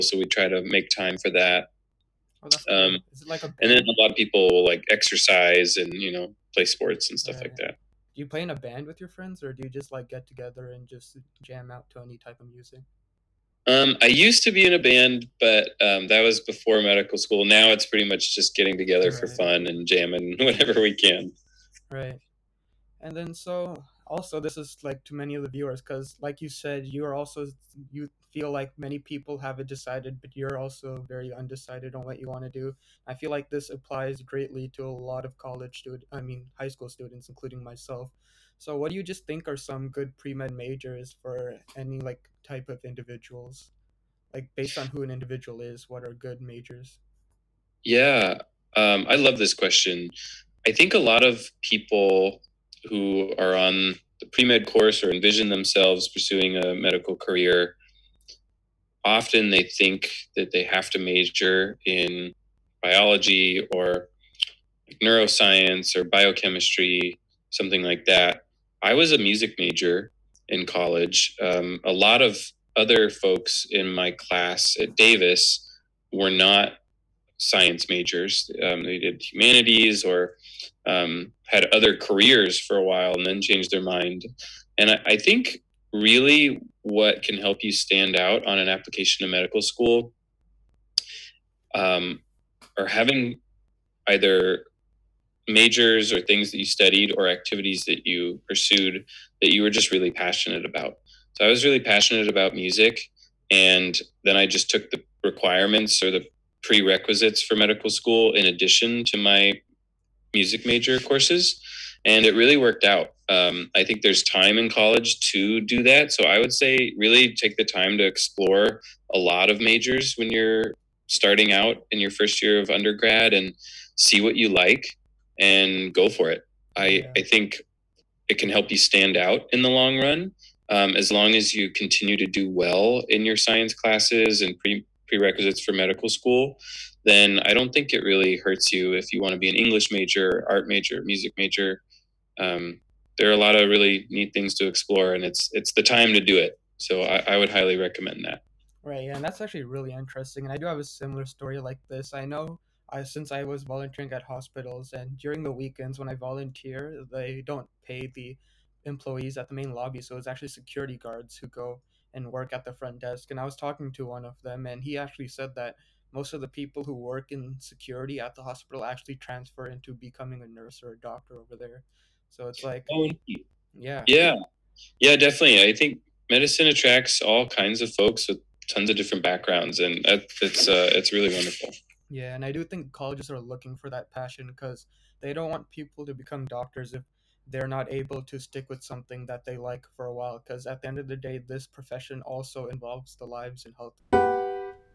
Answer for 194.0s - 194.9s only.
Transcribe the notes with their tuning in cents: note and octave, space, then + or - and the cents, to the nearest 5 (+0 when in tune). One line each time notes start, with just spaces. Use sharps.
G4 +0 B4 +0 F#5 +0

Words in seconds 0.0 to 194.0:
So we try to make time for that. Oh, um, like a and then a lot of people will like exercise and you know play sports and stuff right. like that. Do you play in a band with your friends, or do you just like get together and just jam out to any type of music? Um, I used to be in a band, but um, that was before medical school. Now it's pretty much just getting together right. for fun and jamming whenever we can. Right. And then so also this is like to many of the viewers because like you said you are also you feel like many people have it decided but you're also very undecided on what you want to do. I feel like this applies greatly to a lot of college student i mean high school students including myself. So what do you just think are some good pre-med majors for any like type of individuals? Like based on who an individual is what are good majors? Yeah um, i love this question. I think a lot of people who are on the pre med course or envision themselves pursuing a medical career, often they think that they have to major in biology or neuroscience or biochemistry, something like that. I was a music major in college. Um, a lot of other folks in my class at Davis were not science majors. Um, they did humanities or um, had other careers for a while and then changed their mind. And I, I think really what can help you stand out on an application to medical school um, are having either majors or things that you studied or activities that you pursued that you were just really passionate about. So I was really passionate about music. And then I just took the requirements or the prerequisites for medical school in addition to my music major courses and it really worked out um, i think there's time in college to do that so i would say really take the time to explore a lot of majors when you're starting out in your first year of undergrad and see what you like and go for it i yeah. i think it can help you stand out in the long run um, as long as you continue to do well in your science classes and pre- prerequisites for medical school then I don't think it really hurts you if you want to be an English major, art major, music major. Um, there are a lot of really neat things to explore, and it's it's the time to do it. So I, I would highly recommend that. Right, yeah, and that's actually really interesting. And I do have a similar story like this. I know since I was volunteering at hospitals and during the weekends when I volunteer, they don't pay the employees at the main lobby, so it's actually security guards who go and work at the front desk. And I was talking to one of them and he actually said that most of the people who work in security at the hospital actually transfer into becoming a nurse or a doctor over there. So it's like Oh, yeah. yeah, yeah, definitely. I think medicine attracts all kinds of folks with tons of different backgrounds, and that, it's uh, it's really wonderful. Yeah, and I do think colleges are looking for that passion because they don't want people to become doctors if they're not able to stick with something that they like for a while. Because at the end of the day, this profession also involves the lives and health